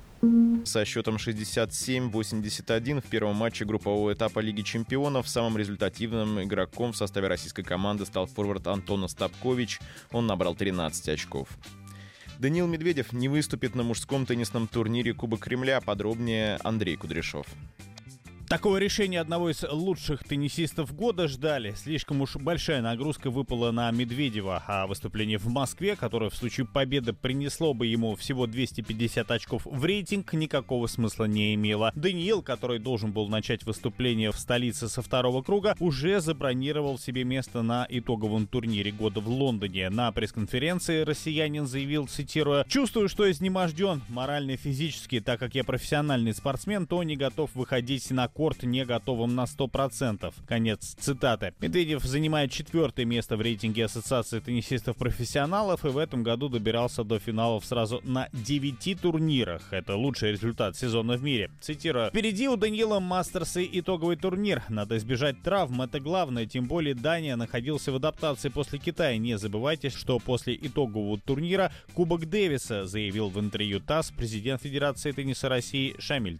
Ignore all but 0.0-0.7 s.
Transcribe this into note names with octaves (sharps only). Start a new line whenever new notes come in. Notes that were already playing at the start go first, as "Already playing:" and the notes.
A#3